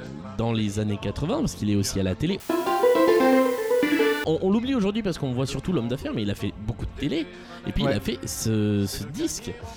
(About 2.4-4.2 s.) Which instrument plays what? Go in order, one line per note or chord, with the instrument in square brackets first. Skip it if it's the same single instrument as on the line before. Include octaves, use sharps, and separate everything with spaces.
[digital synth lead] E4 [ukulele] F4
[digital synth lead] F4 [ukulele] G4
[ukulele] B4
[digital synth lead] E4 [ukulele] C5
[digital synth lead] F4 [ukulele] A4
[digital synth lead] C4 [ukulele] C5
[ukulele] C5
B4
A4
B4
[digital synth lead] D4
E4
[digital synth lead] D4 [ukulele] A4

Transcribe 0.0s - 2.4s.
dans les années 80, parce qu'il est aussi à la télé.